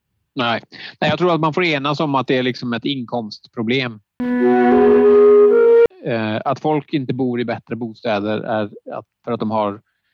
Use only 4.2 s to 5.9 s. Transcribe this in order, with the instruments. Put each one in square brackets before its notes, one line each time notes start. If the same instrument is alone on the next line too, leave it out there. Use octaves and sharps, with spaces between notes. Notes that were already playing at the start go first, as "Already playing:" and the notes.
Already playing: [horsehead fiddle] B3
[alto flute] F#4
G#4
G#4
A#4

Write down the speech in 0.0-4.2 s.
Nej. Nej, jag tror att man får enas om att det är liksom ett inkomstproblem.